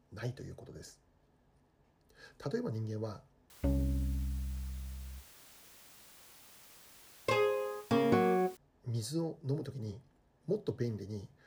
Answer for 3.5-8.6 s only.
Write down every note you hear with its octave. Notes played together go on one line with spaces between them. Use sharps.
C2 C#4
G#4 C5
C#3 A#3
F#3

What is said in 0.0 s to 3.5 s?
ないということです。例えば人間は